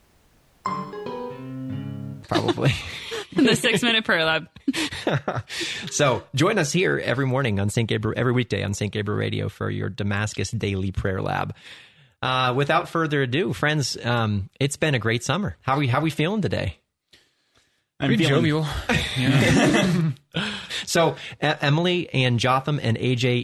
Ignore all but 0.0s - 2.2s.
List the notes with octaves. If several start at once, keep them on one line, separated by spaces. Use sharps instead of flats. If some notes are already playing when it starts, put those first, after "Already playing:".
D3 F#3 G3 C6
G#4
B3 G4 A#4 B4
C3 C4
G#2 C#3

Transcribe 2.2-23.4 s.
probably. the six minute prayer lab. so join us here every morning on St. Gabriel, every weekday on St. Gabriel Radio for your Damascus Daily Prayer Lab. Uh, without further ado, friends, um, it's been a great summer. How we how we feeling today? I'm Pretty feeling, jovial. so Emily and Jotham and AJ